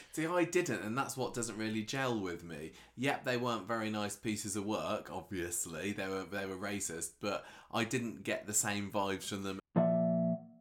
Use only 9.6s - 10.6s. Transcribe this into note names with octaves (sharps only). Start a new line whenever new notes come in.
A#2 F3 D5 E5 F#5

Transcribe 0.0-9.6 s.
See, I didn't, and that's what doesn't really gel with me. Yep, they weren't very nice pieces of work. Obviously, they were they were racist, but I didn't get the same vibes from them